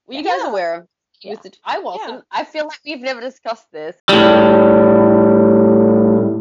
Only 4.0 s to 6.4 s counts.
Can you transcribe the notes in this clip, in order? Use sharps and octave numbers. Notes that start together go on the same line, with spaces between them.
A2 G3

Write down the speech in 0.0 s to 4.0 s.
Were you guys aware of? Was Yeah. the, I wasn't. Yeah. I feel like we've never discussed this.